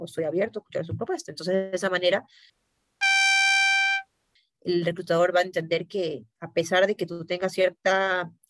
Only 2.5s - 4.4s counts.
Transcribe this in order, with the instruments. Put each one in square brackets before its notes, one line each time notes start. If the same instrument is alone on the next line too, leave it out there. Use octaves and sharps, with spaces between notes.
[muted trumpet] G5